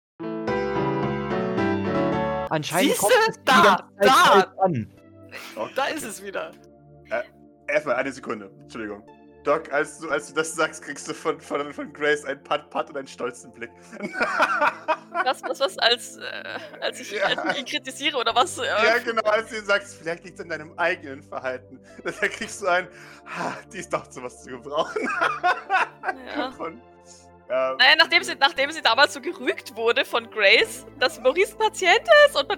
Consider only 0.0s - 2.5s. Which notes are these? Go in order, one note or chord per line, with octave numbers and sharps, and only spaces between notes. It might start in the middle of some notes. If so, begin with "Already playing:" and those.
E3 A3
C#2 G4 B4
C#3 E3 G3
C#2
B2 F#3 A3
G2 E4 G4
D3 F#3 A3
C#4 E4
D2 A4 C#5